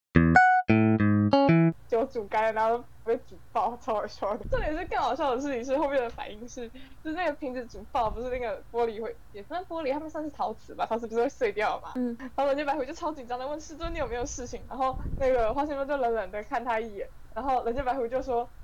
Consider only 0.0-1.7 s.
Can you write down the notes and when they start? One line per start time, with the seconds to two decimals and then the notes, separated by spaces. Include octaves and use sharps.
0.16 E2
0.36 F#5
0.70 A2
1.00 G#2
1.33 C#4
1.49 E3